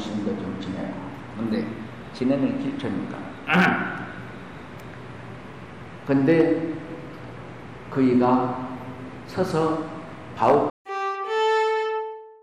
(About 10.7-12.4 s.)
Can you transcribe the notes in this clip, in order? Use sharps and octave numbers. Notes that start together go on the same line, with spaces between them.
G4
A4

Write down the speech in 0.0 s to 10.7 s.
스님도 좀 지내고. 근데 지내는 길초니까. 근데 그이가 서서 바우